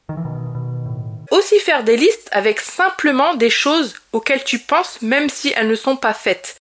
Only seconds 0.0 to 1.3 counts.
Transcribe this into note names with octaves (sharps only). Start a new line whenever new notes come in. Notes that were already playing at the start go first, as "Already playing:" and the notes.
D#3
E3
B2 D#3
B2
A2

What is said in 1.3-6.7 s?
aussi faire des listes avec simplement des choses auxquelles tu penses même si elles ne sont pas faites.